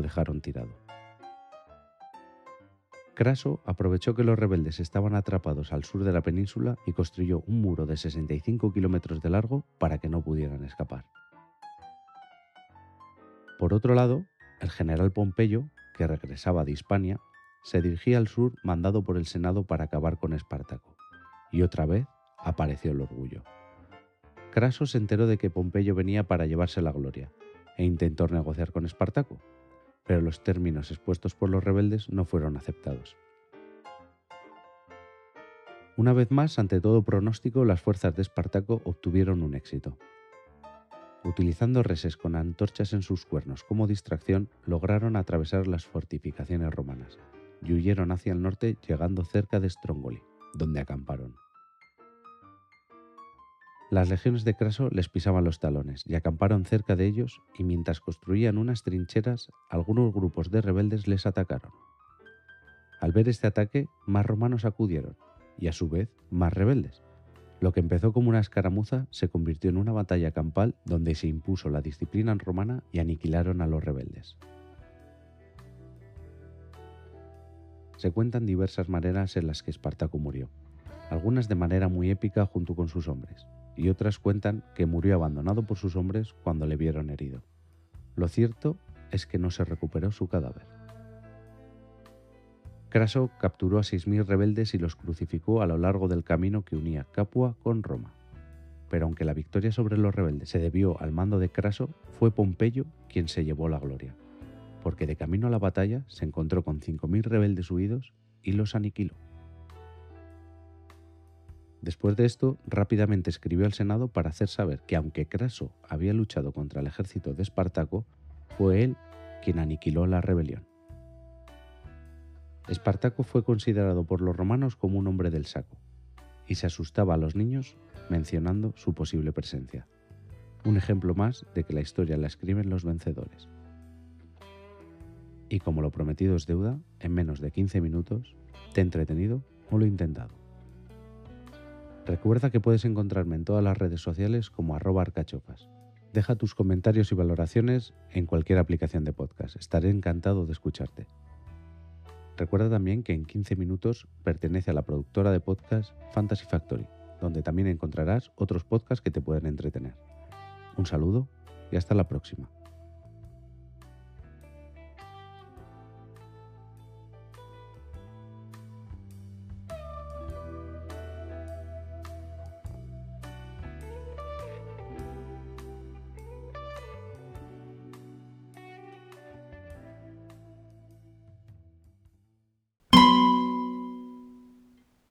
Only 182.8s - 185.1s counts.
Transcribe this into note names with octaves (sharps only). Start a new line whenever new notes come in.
F#3 B3 B5 C6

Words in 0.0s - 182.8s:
dejaron tirado. Craso aprovechó que los rebeldes estaban atrapados al sur de la península y construyó un muro de 65 kilómetros de largo para que no pudieran escapar. Por otro lado, el general Pompeyo, que regresaba de Hispania, se dirigía al sur mandado por el Senado para acabar con Espartaco, y otra vez apareció el orgullo. Craso se enteró de que Pompeyo venía para llevarse la gloria, e intentó negociar con Espartaco, pero los términos expuestos por los rebeldes no fueron aceptados. Una vez más, ante todo pronóstico, las fuerzas de Espartaco obtuvieron un éxito. Utilizando reses con antorchas en sus cuernos como distracción, lograron atravesar las fortificaciones romanas y huyeron hacia el norte llegando cerca de Strongoli, donde acamparon. Las legiones de Craso les pisaban los talones y acamparon cerca de ellos y mientras construían unas trincheras, algunos grupos de rebeldes les atacaron. Al ver este ataque, más romanos acudieron y a su vez más rebeldes. Lo que empezó como una escaramuza se convirtió en una batalla campal donde se impuso la disciplina romana y aniquilaron a los rebeldes. Se cuentan diversas maneras en las que Espartaco murió, algunas de manera muy épica junto con sus hombres, y otras cuentan que murió abandonado por sus hombres cuando le vieron herido. Lo cierto es que no se recuperó su cadáver. Craso capturó a 6.000 rebeldes y los crucificó a lo largo del camino que unía Capua con Roma. Pero aunque la victoria sobre los rebeldes se debió al mando de Craso, fue Pompeyo quien se llevó la gloria, porque de camino a la batalla se encontró con 5.000 rebeldes huidos y los aniquiló. Después de esto, rápidamente escribió al Senado para hacer saber que aunque Craso había luchado contra el ejército de Espartaco, fue él quien aniquiló la rebelión. Espartaco fue considerado por los romanos como un hombre del saco, y se asustaba a los niños mencionando su posible presencia. Un ejemplo más de que la historia la escriben los vencedores. Y como lo prometido es deuda, en menos de 15 minutos, te he entretenido o lo he intentado. Recuerda que puedes encontrarme en todas las redes sociales como arroba arcachofas. Deja tus comentarios y valoraciones en cualquier aplicación de podcast. Estaré encantado de escucharte. Recuerda también que en 15 minutos pertenece a la productora de podcast Fantasy Factory, donde también encontrarás otros podcasts que te pueden entretener. Un saludo y hasta la próxima.